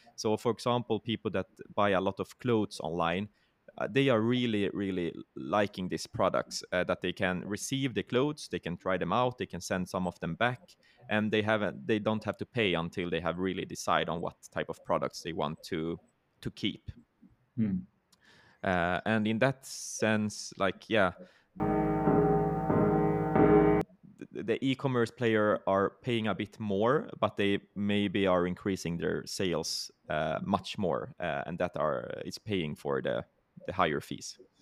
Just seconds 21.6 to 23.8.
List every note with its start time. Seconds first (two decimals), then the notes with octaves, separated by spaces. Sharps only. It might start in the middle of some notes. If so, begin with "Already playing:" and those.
Already playing: A#1 G#2 D#3 G#3
22.05 A#1 G#2 D#3 G#3
22.70 A#1 G#2 D#3 G#3
23.36 A#1 G#2 D#3 G#3